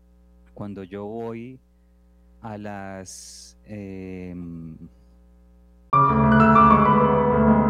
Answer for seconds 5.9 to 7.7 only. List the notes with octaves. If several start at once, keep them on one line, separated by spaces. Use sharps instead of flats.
C#3 D6
D2
D2
F#6
D2 E6
D2 D6
G#3 C#6
B3 B5
B3
B3
D2
G#3